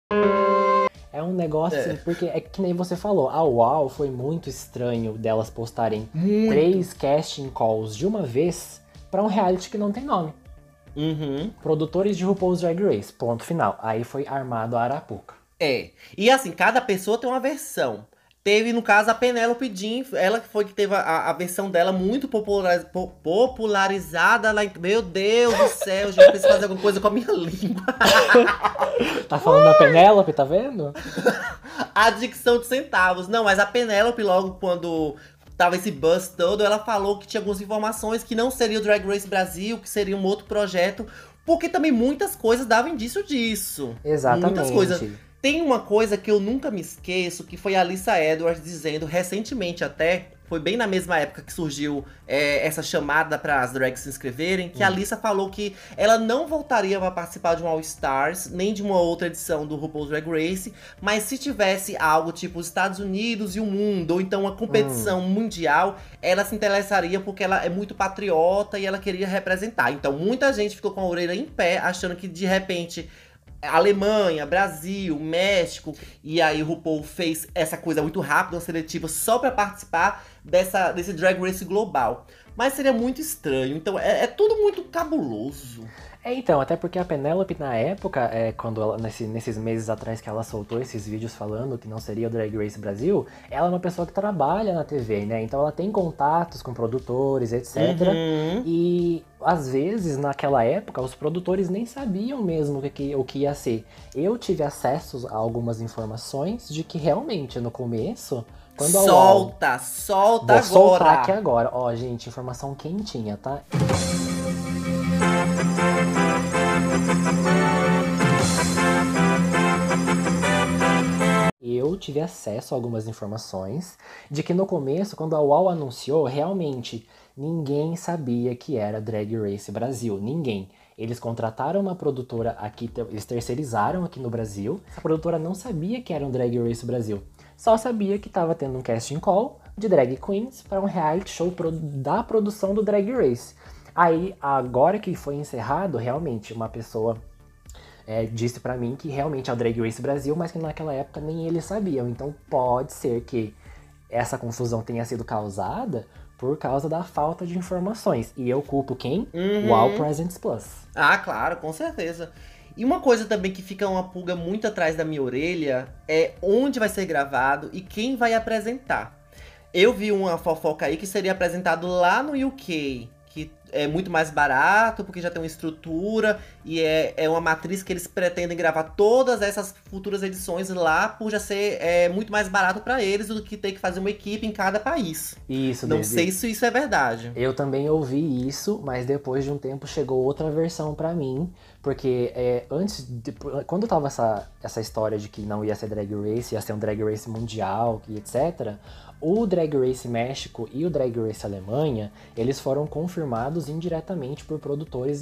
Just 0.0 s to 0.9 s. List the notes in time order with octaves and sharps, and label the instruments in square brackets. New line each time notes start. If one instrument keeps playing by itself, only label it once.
[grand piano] G#3
[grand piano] G3 [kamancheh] C5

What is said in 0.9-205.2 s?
É um negócio É. assim, porque é que nem você falou, a UAU foi muito estranho delas postarem Muito. três casting calls de uma vez pra um reality que não tem nome. Uhum. Produtores de RuPaul's Drag Race, ponto final. Aí foi armado a Arapuca. É. E assim, cada pessoa tem uma versão. Teve, no caso, a Penélope Jean, ela que foi que teve a, a versão dela muito populariz- po- popularizada na. Meu Deus do céu, gente, preciso fazer alguma coisa com a minha língua. Tá falando da Penélope, tá vendo? A dicção de centavos. Não, mas a Penélope, logo quando tava esse buzz todo, ela falou que tinha algumas informações que não seria o Drag Race Brasil, que seria um outro projeto. Porque também muitas coisas davam indício disso. Exatamente. Muitas coisas. Tem uma coisa que eu nunca me esqueço, que foi a Alissa Edwards dizendo recentemente até, foi bem na mesma época que surgiu é, essa chamada para as drags se inscreverem, que a Alissa falou que ela não voltaria para participar de um All Stars, nem de uma outra edição do RuPaul's Drag Race, mas se tivesse algo tipo os Estados Unidos e o mundo, ou então uma competição mundial, ela se interessaria porque ela é muito patriota e ela queria representar. Então muita gente ficou com a orelha em pé, achando que de repente Alemanha, Brasil, México. E aí o RuPaul fez essa coisa muito rápida, uma seletiva, só pra participar dessa, desse Drag Race global. Mas seria muito estranho. Então é, é tudo muito cabuloso. É, então, até porque a Penélope, na época, é, quando ela, nesse- nesses meses atrás que ela soltou esses vídeos falando que não seria o Drag Race Brasil, ela é uma pessoa que trabalha na TV, né? Então ela tem contatos com produtores, etc. Uhum. E às vezes, naquela época, os produtores nem sabiam mesmo o que, o que ia ser. Eu tive acesso a algumas informações de que realmente no começo, quando a UOL solta, solta Vou soltar agora. aqui agora. Ó, gente, informação quentinha, tá? Eu tive acesso a algumas informações de que no começo, quando a UOL anunciou, realmente ninguém sabia que era Drag Race Brasil. Ninguém. Eles contrataram uma produtora aqui, eles terceirizaram aqui no Brasil. Essa produtora não sabia que era um Drag Race Brasil. Só sabia que estava tendo um casting call de drag queens para um reality show da produção do Drag Race. Aí, agora que foi encerrado, realmente, uma pessoa é, disse pra mim que realmente é o Drag Race Brasil, mas que naquela época nem eles sabiam. Então pode ser que essa confusão tenha sido causada por causa da falta de informações. E eu culpo quem? Uhum. O All Presents Plus. Ah, claro, com certeza. E uma coisa também que fica uma pulga muito atrás da minha orelha é onde vai ser gravado e quem vai apresentar. Eu vi uma fofoca aí que seria apresentado lá no UK, é muito mais barato, porque já tem uma estrutura e é, é uma matriz que eles pretendem gravar todas essas futuras edições lá, por já ser é, muito mais barato para eles do que ter que fazer uma equipe em cada país. Isso, Não sei se isso é verdade. Eu também ouvi isso, mas depois de um tempo chegou outra versão pra mim, porque é, antes, de- quando tava essa, essa história de que não ia ser Drag Race, ia ser um Drag Race mundial, e etc. O Drag Race México e o Drag Race Alemanha, eles foram confirmados indiretamente por produtores